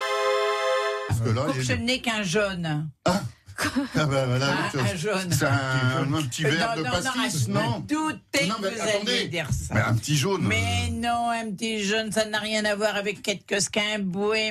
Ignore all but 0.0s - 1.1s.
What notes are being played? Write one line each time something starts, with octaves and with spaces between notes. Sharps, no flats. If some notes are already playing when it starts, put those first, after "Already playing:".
G#4 C5 E5 C6 A6